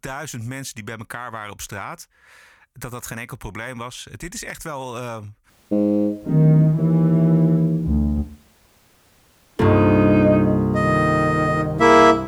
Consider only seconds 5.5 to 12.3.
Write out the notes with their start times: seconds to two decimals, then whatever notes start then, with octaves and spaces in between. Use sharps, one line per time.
5.71 G#2
6.26 D1 D#3
6.78 D#2 E3
7.83 D2
9.59 C2 G2 A#3 D#4 F4 A4
10.75 D#3 D#5
11.80 A#3 E4 G#4 E5